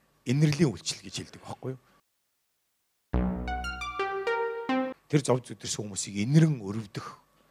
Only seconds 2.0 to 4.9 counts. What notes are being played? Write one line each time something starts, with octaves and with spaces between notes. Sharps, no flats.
B1
F#5
F6
D6
G4
A#4
C4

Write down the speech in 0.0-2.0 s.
инэрлийн үйлчлэл гэж хэлдэг байхгүй юу?